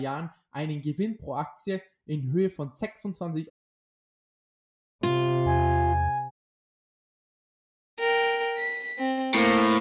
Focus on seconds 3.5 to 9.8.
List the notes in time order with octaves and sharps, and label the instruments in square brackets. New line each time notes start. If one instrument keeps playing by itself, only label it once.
[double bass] C3 [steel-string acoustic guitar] F4
[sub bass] E2 [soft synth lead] G#5
[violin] A#4 G5
B6
C4
[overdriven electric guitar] A2 [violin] A#3 C5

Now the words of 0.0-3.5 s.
Jahren einen Gewinn pro Aktie in Höhe von 26